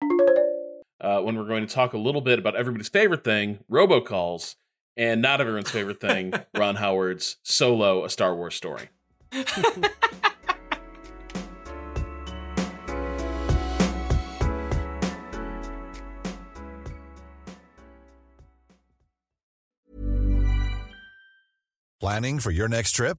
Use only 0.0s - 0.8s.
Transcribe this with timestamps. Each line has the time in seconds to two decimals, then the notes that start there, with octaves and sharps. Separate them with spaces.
0.02 D4
0.10 F4
0.19 C#5
0.28 C5
0.36 D5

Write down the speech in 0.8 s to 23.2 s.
uh, when we're going to talk a little bit about everybody's favorite thing, robocalls, and not everyone's favorite thing, Ron Howard's Solo, a Star Wars story. Planning for your next trip?